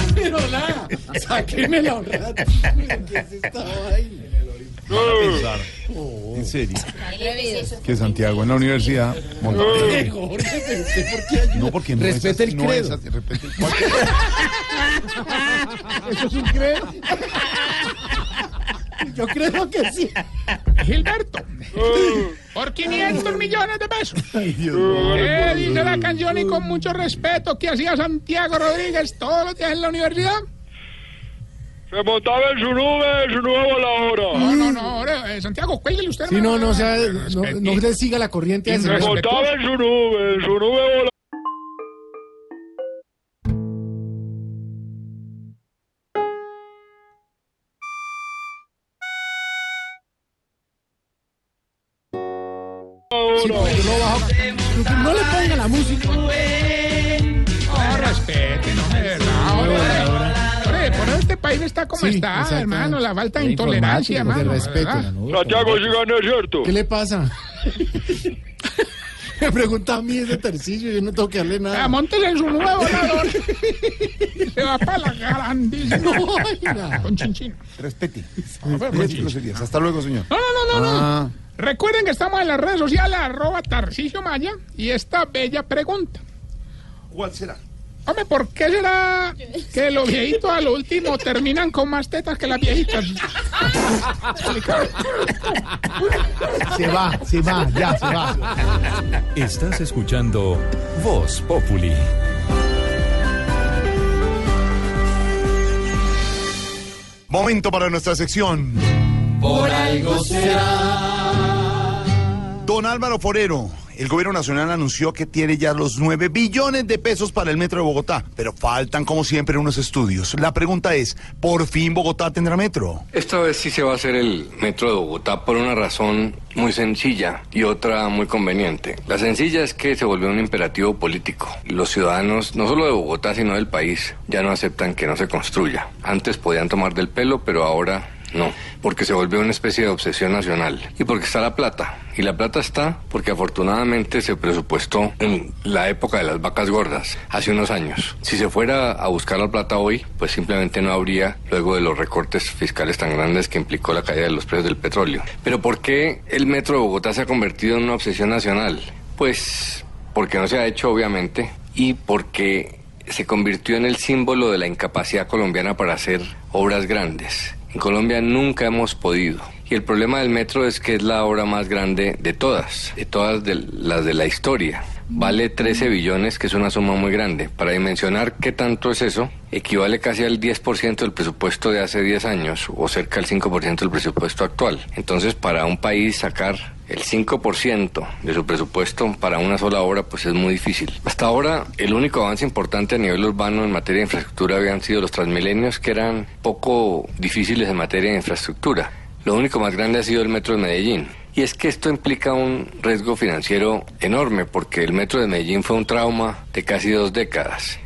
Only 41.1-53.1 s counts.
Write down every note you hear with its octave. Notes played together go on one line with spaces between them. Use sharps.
D#4
C6
A4
A4
E4
C5
A2 E3
G#4
D6
F#5
F#2 F#4